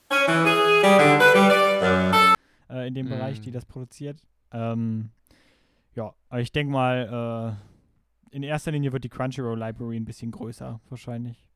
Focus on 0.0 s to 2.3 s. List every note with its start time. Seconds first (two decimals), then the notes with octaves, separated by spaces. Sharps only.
0.10 C#4
0.27 E3
0.45 G#4
0.83 G3
0.98 D3
1.19 B4
1.33 G3
1.50 D5
1.81 F#2
2.11 A4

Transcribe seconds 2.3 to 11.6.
äh, in dem Mm. Bereich, die das produziert. Ähm, ja, aber ich denke mal, äh, in erster Linie wird die Crunchyroll Library ein bisschen größer wahrscheinlich.